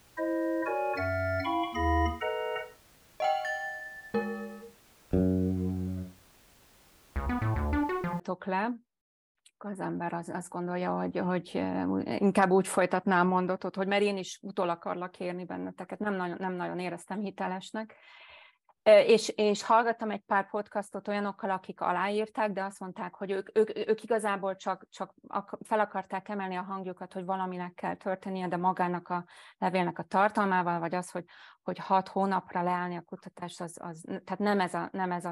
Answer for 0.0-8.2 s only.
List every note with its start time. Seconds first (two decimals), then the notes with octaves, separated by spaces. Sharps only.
0.18 E4 C5 D#5
0.66 F#4 A#4 C#5 D5 G#5
0.97 F#2 E5 F#5 F6 A6
1.45 E4 F5 G5 B5 C#6
1.75 D#2 E4 G#4 F5 B5 A#6
2.21 A4 B4 D#5 F#5 A#5
3.20 D#5 F#5 G5
3.45 A6
4.14 G#3 A#4
5.13 F#2
7.16 C#2
7.29 B3
7.42 A2
7.56 D2
7.73 D4
7.89 F#4
8.04 F3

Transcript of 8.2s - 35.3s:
le, az ember az, azt gondolja, hogy, hogy inkább úgy folytatná a mondatot, hogy mert én is utol akarlak kérni benneteket, nem nagyon, nem nagyon éreztem hitelesnek. És, és hallgattam egy pár podcastot olyanokkal, akik aláírták, de azt mondták, hogy ők, ők, ők igazából csak, csak fel akarták emelni a hangjukat, hogy valaminek kell történnie, de magának a levélnek a tartalmával, vagy az, hogy, hogy hat hónapra leállni a kutatás, az, az, tehát nem ez, a, nem ez a